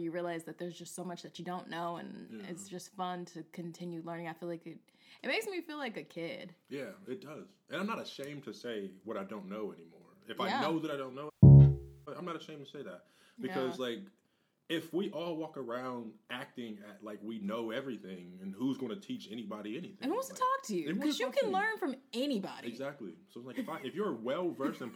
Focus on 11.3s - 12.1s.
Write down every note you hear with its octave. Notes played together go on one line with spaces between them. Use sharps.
C#2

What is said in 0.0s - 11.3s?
you realize that there's just so much that you don't know, and it's just fun to continue learning. I feel like it, it makes me feel like a kid. Yeah, it does. And I'm not ashamed to say what I don't know anymore. If Yeah. I know that I don't know